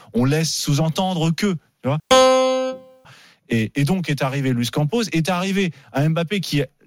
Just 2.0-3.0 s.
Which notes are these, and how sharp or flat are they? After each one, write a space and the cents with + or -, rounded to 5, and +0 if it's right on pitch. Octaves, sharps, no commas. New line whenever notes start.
C4 -15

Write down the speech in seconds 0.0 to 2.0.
On laisse sous-entendre que.